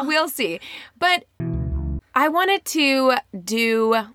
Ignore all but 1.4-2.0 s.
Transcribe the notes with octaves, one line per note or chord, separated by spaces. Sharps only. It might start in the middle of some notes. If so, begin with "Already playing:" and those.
Already playing: B2 E3
C#2
C#2